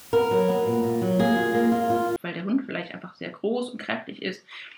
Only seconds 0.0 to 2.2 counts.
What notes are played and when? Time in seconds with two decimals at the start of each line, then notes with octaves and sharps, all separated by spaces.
0.13 B3 A#4
0.31 F#3
0.49 B3
0.66 A#2
0.83 A#2
1.02 F#3
1.19 A#3 G#4
1.37 F4
1.54 A#3
1.72 F4
1.90 F4